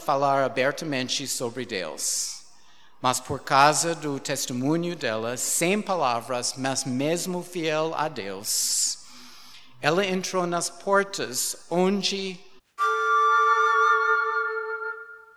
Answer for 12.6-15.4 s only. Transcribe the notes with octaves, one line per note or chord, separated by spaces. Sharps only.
A4 D6 F6